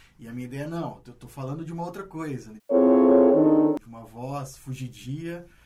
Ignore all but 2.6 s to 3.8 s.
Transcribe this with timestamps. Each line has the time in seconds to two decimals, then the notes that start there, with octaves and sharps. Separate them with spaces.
2.71 C4 E4 F4 G#4 A4 C#5
3.33 D#3 D4 D#4 A4